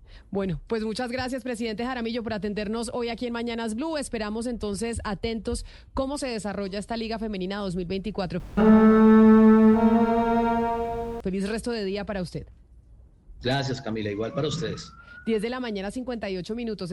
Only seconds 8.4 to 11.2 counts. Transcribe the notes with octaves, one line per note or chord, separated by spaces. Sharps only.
A3
A#3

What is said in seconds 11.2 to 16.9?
Feliz resto de día para usted. Gracias, Camila. Igual para ustedes. 10 de la mañana, 58 minutos.